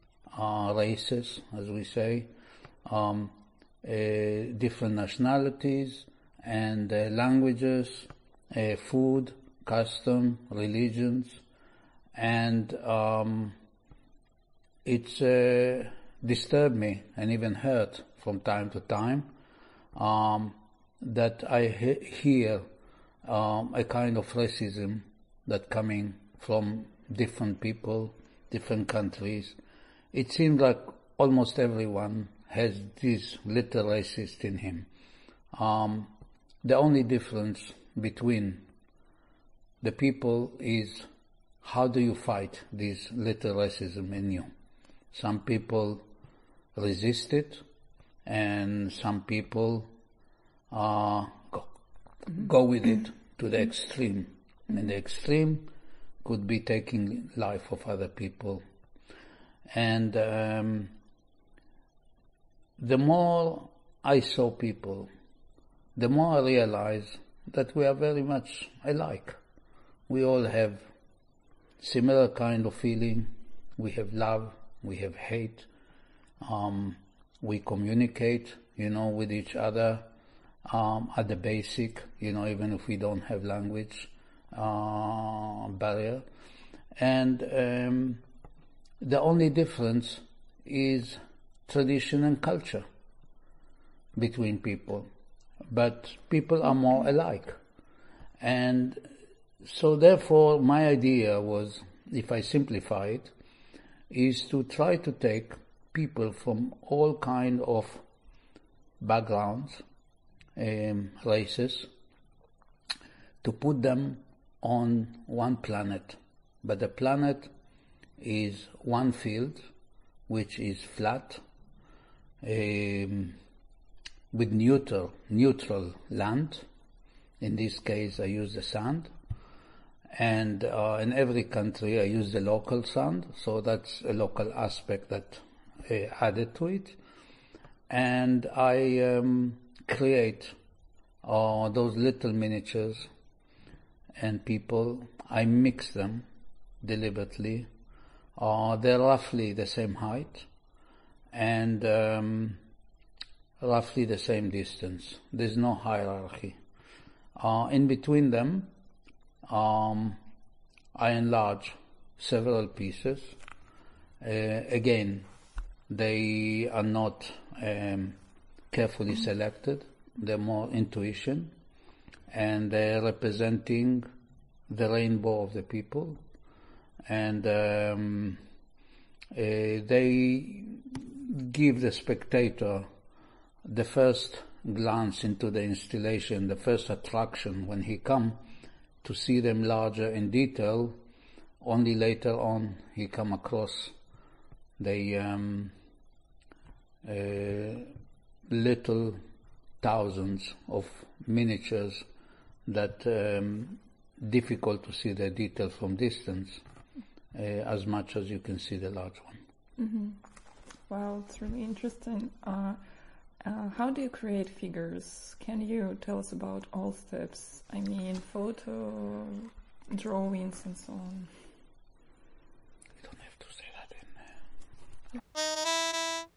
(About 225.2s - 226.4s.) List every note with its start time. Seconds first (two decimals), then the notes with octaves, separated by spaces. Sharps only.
225.36 D#4
225.55 D#4
225.65 E4
225.93 E4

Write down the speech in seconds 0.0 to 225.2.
uh, races, as we say, um, uh, different nationalities and uh, languages, uh, food, custom, religions, and um, it's uh, disturbed me and even hurt from time to time um, that I he- hear um, a kind of racism that coming from different people, different countries. It seems like almost everyone has this little racist in him. Um, the only difference between the people is how do you fight this little racism in you? Some people resist it and some people uh, go, go with it to the extreme. And the extreme could be taking life of other people. And um, the more I saw people, the more I realized that we are very much alike. We all have similar kind of feeling. We have love, we have hate, um, we communicate, you know, with each other um, at the basic, you know, even if we don't have language uh, barrier. And um, the only difference is tradition and culture between people. But people are more alike. And so therefore my idea was, if I simplify it, is to try to take people from all kind of backgrounds, um, races, to put them on one planet. But the planet is one field, which is flat, um, with neutral, neutral land. In this case, I use the sand. And uh, in every country, I use the local sand, so that's a local aspect that uh, added to it. And I um, create uh, those little miniatures and people. I mix them deliberately. Uh, they're roughly the same height and um, roughly the same distance. There's no hierarchy. Uh, in between them, um, I enlarge several pieces. Uh, again, they are not um, carefully selected. They're more intuition, and they're representing the rainbow of the people, and um, uh, they give the spectator the first glance into the installation, the first attraction when he come to see them larger in detail. Only later on he come across the um, uh, little thousands of miniatures that um, difficult to see the detail from distance uh, as much as you can see the large one. Mm-hmm. It's really interesting. Uh, uh, how do you create figures? Can you tell us about all steps? I mean, photo, drawings, and so on. You don't have to say that in